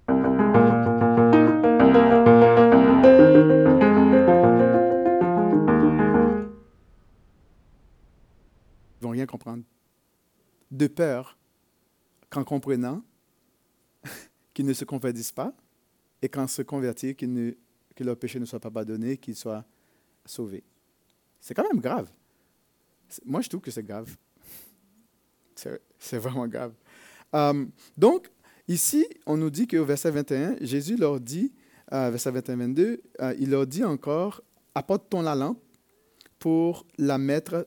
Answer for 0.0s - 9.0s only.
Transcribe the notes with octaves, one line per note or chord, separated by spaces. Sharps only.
C2
C2
G#3
A#2
A#2
A#2
A#2
A#2
D#4
D#4
A#3
C2
A#3
A#3
A#2
A#3
A#3
C2
F2
C4
D#3
D#3
C4
F2
G#3
F2
C4
F3
A#2
C4
F4
C4
F4
F3
G#3
D#3
D#2
D#3
G#3
D#2